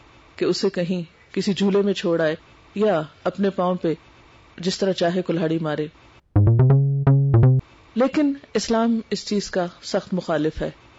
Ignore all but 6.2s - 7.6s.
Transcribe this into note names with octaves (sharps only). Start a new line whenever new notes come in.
G#2
A#2
C3
C#3
C#3
A#2
C3